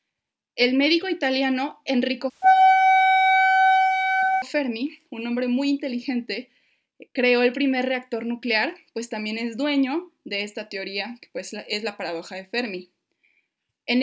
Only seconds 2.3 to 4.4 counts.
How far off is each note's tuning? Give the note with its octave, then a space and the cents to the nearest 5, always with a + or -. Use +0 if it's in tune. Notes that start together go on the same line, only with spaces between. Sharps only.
F#5 +45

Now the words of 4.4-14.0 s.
Fermi, un hombre muy inteligente, creó el primer reactor nuclear, pues también es dueño de esta teoría, que pues es la paradoja de Fermi. En